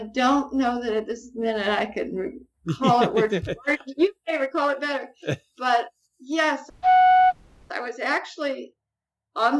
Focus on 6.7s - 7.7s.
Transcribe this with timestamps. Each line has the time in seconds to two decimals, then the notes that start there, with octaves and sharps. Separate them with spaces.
6.85 F#5